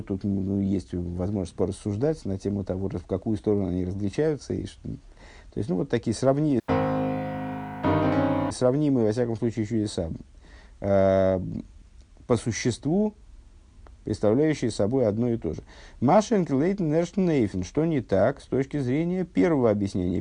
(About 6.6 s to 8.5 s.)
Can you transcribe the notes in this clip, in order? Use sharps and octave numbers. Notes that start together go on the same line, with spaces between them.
G#1 G#2 D#3 C4
G1 G2 D#3 D#4
C4
C#4